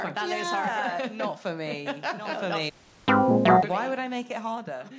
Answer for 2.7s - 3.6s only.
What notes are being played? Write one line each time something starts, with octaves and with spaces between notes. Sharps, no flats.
G#2 C4 G4 B4 F5
A#2 G#3
B1 B2 F#3 E5 F#5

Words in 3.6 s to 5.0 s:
for Why me. would I make it harder?